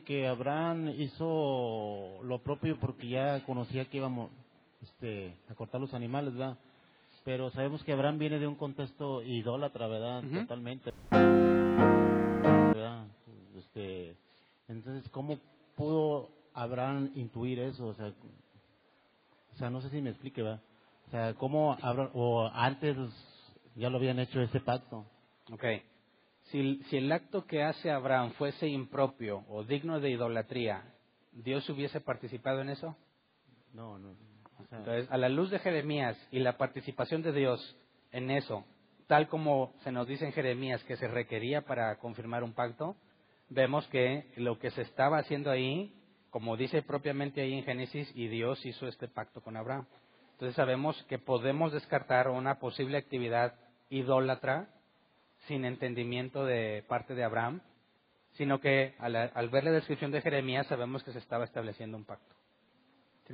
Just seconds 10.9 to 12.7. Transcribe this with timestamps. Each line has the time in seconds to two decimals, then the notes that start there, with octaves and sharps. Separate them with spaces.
11.12 G#2 F3 C4 F4
11.78 G#2 F3 A#3 D#4
12.44 G#2 D#3 A#3 D#4